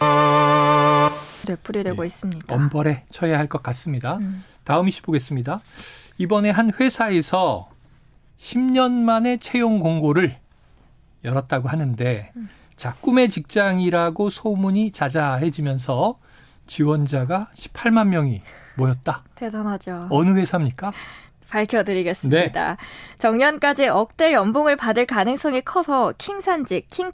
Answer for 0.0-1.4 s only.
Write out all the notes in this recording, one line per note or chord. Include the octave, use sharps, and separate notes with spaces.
D3 A4 C5 D5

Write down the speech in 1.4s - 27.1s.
되풀이되고 네, 있습니다. 엄벌에 처해야 할것 같습니다. 음. 다음 이슈 보겠습니다. 이번에 한 회사에서 10년 만에 채용 공고를 열었다고 하는데 음. 자 꿈의 직장이라고 소문이 자자해지면서 지원자가 18만 명이 모였다. 대단하죠. 어느 회사입니까? 밝혀드리겠습니다. 네. 정년까지 억대 연봉을 받을 가능성이 커서 킹산직, 킹